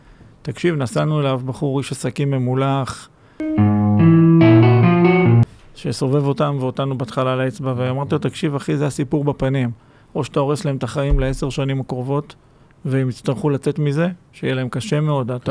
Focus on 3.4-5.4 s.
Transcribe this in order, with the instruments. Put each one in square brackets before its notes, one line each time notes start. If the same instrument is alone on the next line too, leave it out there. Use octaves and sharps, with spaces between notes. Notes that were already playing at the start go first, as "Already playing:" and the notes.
Already playing: [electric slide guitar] D#4
G#2
E3
A#2 E4
F#4
F3 F4
F#4
A#2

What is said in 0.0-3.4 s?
תקשיב, נסענו אליו בחור איש עסקים ממולח,